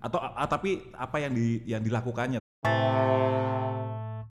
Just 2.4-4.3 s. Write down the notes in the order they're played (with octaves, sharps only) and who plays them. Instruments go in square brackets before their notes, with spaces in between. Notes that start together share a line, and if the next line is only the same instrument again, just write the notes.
[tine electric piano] A2 A6 [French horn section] C3 [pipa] E3 A3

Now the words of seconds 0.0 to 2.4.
atau ah, tapi apa yang di yang dilakukannya,